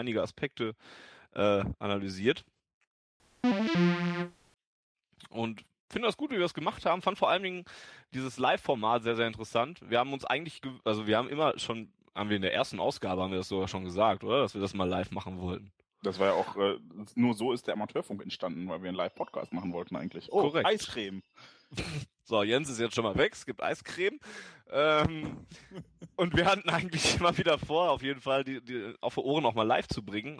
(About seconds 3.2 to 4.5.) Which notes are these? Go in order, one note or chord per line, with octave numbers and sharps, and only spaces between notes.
B3
G3
A3
E4
F3